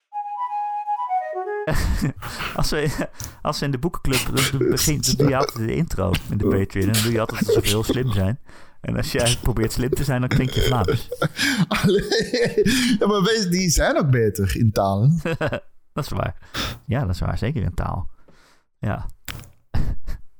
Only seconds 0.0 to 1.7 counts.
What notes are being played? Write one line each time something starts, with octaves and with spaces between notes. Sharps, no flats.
G#5
G#5
B5
G#5
G#5
B5
F#5
D#5
F#4
G#4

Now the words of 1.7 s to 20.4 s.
eh, als, we, als we in de boekenclub. Dan, doe- begin, dan doe je altijd de intro in de Patreon. En dan doe je altijd alsof we heel slim zijn. En als jij probeert slim te zijn, dan klink je Vlaams. ja, maar wees, die zijn ook beter in talen. Dat is waar. Ja, dat is waar. Zeker in taal. Ja.